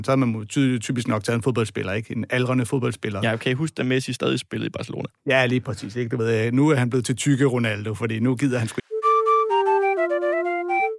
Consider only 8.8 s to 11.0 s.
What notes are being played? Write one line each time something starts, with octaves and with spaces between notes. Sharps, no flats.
A4
A4 D6
D6
G4 A#5
A5
G5
F4 E5
D5
D5
E5
F5
G5
A4